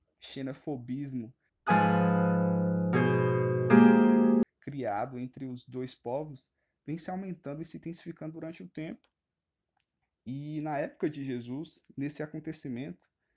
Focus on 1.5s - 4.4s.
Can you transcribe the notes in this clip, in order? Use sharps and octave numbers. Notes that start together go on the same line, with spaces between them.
G#2 F3 B4 G#5 D#6 F#6
B2 G#4 C5
G#3 A#3 G4 G#4 C5